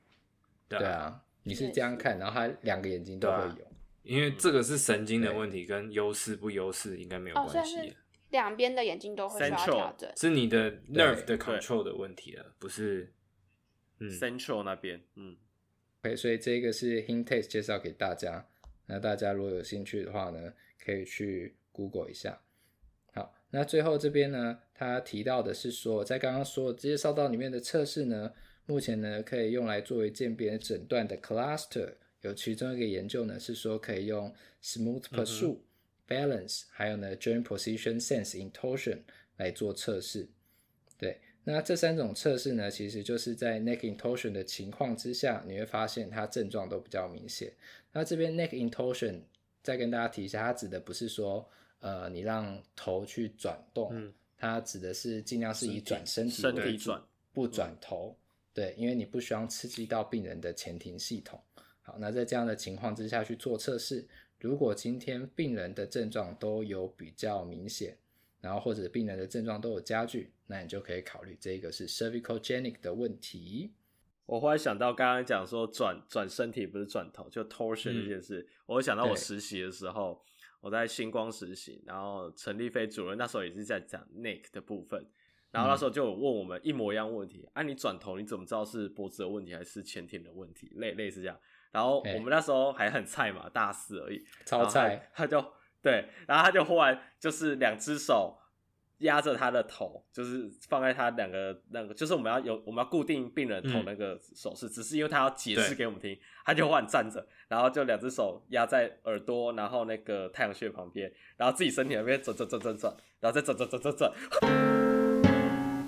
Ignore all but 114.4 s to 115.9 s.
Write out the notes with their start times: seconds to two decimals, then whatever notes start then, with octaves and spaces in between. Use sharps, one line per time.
114.42 D3 A3 C4 A#4
115.24 G#2 C3 F#3 C#4